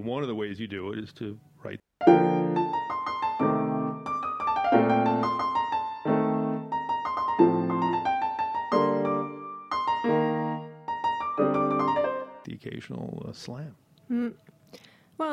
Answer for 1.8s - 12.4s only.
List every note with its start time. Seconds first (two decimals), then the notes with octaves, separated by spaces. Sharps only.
2.01 F5
2.06 D3 F3 A#3 G5
2.56 A5
2.73 A#5
2.90 C6
3.06 C6
3.22 A5
3.39 C3 D#3 A3 C4 D6
4.06 D6
4.23 D#6
4.40 D6
4.47 A5
4.56 G5
4.64 F5
4.72 A#2 A3 C4 G5
4.90 G5
5.06 A5
5.23 C6
5.39 C6
5.55 A#5
5.72 A5
6.05 D#3 A3 C4
6.72 A#5
6.89 A#5
7.05 C6
7.17 C6
7.28 A#5
7.39 A2 F3 C4 A5
7.70 C6
7.82 A#5
7.93 A5
8.05 G5
8.22 A5
8.39 A5
8.55 A#5
8.71 D3 G3 A#3 C6
9.05 D6
9.71 C6
9.87 A#5
10.04 D#3 A#3
10.88 A#5
11.04 A#5
11.20 D6
11.38 D3 G3 C4 D#6
11.54 D6
11.71 D6
11.79 C6
11.88 A#5
11.96 D5
12.04 C5